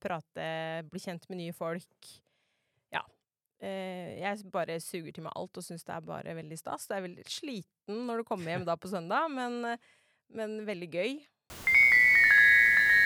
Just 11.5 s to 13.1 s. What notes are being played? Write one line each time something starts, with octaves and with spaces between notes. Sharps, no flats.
C7
C#7
C7
B6
A#6
A6
G#6
A6
A6
A#6